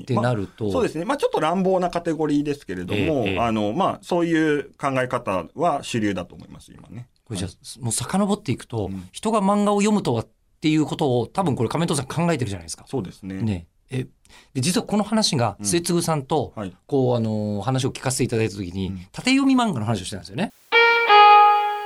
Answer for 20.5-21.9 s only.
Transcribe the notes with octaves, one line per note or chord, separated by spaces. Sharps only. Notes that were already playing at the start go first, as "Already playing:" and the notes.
A#4
G#4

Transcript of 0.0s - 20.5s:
ってなると、まあそうですね。まあちょっと乱暴なカテゴリーですけれども、ええあの、まあそういう考え方は主流だと思います、今ね。これじゃあ、もう遡っていくと、うん人が漫画を読むとはっていうことを多分これ仮面父さん考えてるじゃないですか。そうですね。ね。え、で、実はこの話が、末次さんと、はい。こう、あのー話を聞かせていただいたときに、うん縦読み漫画の話をしてたんですよね。